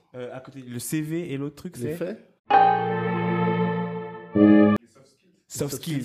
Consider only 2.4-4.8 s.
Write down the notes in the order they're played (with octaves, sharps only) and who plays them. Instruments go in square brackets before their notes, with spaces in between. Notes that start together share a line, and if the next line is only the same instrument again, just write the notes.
[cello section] A#2 F3 A4 [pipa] G#4 G5
[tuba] G#2 [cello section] G#4 D5